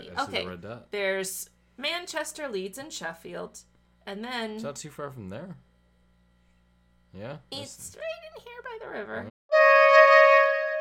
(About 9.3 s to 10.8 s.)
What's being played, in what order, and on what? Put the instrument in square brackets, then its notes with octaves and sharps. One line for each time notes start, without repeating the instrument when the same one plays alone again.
[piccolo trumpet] C#5 [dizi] D#5